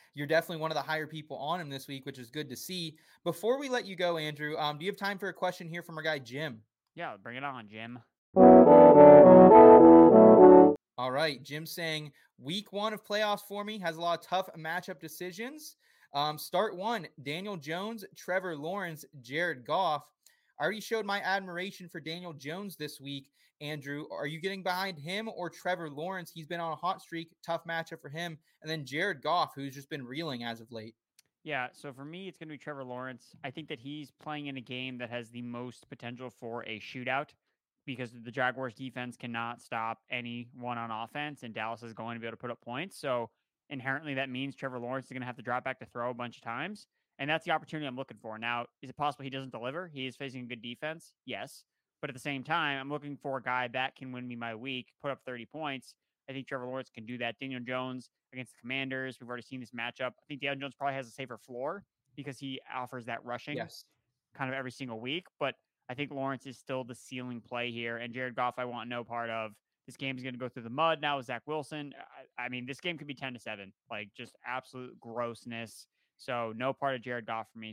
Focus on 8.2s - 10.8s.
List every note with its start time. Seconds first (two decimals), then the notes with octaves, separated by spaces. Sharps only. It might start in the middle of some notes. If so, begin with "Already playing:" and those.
8.36 F#2 F#3 B3 E4
8.65 F#2 E3 B3 D4 A4
8.93 F#2 D3 F#3 D4 A4
9.22 E2 B2 F#3
9.50 B2 B3 E4 A4
9.80 E2 E3 B3 E4 A4
10.08 B2 F#3 A3 E4
10.37 A2 F#3 D4 F#4 A4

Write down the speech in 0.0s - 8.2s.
you're definitely one of the higher people on him this week, which is good to see. Before we let you go, Andrew, um, do you have time for a question here from our guy, Jim? Yeah, bring it on, Jim.